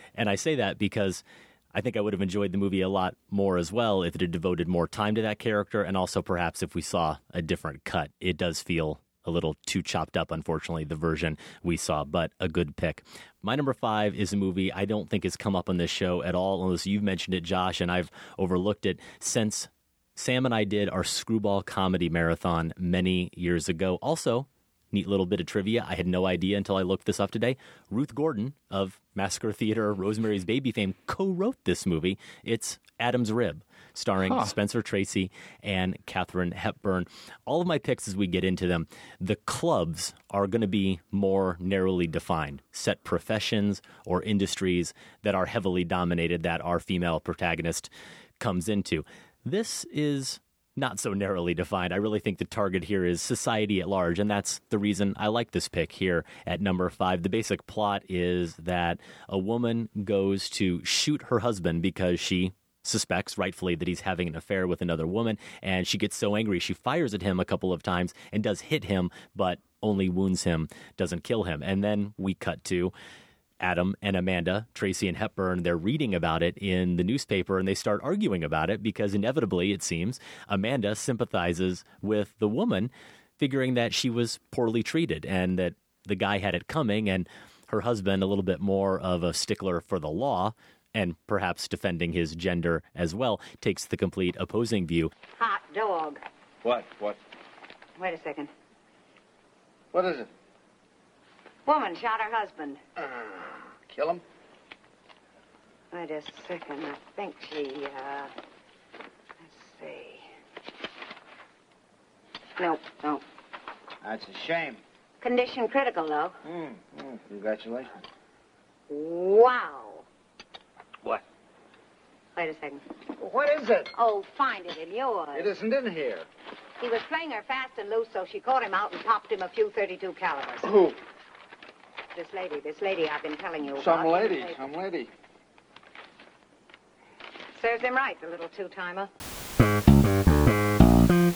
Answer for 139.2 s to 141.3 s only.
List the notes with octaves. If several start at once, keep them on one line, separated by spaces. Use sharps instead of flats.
G#2
C#2
G2
D2
G#2
A#1
F3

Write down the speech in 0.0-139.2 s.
And I say that because I think I would have enjoyed the movie a lot more as well if it had devoted more time to that character, and also perhaps if we saw a different cut. It does feel a little too chopped up, unfortunately, the version we saw, but a good pick. My number five is a movie I don't think has come up on this show at all, unless you've mentioned it, Josh, and I've overlooked it since Sam and I did our screwball comedy marathon many years ago. Also, neat little bit of trivia. I had no idea until I looked this up today. Ruth Gordon of Massacre Theater, Rosemary's Baby fame, co wrote this movie. It's Adam's Rib, starring Huh. Spencer Tracy and Katharine Hepburn. All of my picks as we get into them, the clubs are going to be more narrowly defined, set professions or industries that are heavily dominated that our female protagonist comes into. This is not so narrowly defined. I really think the target here is society at large, and that's the reason I like this pick here at number five. The basic plot is that a woman goes to shoot her husband because she suspects rightfully that he's having an affair with another woman and she gets so angry she fires at him a couple of times and does hit him but only wounds him doesn't kill him. And then we cut to Adam and Amanda, Tracy and Hepburn, they're reading about it in the newspaper and they start arguing about it because inevitably, it seems, Amanda sympathizes with the woman, figuring that she was poorly treated and that the guy had it coming, and her husband, a little bit more of a stickler for the law and perhaps defending his gender as well, takes the complete opposing view. Hot dog. What? What? Wait a second. What is it? Woman shot her husband. Kill him? Wait a second. I think she, uh. Let's see. Nope, nope. That's a shame. Condition critical, though. Hmm. hmm. Congratulations. Wow. What? Wait a second. What is it? Oh, find it in yours. It isn't in here. He was playing her fast and loose, so she caught him out and popped him a few 32 calibers. Who? This lady, this lady I've been telling you Some about. lady. Some lady. Serves him right, the little two-timer.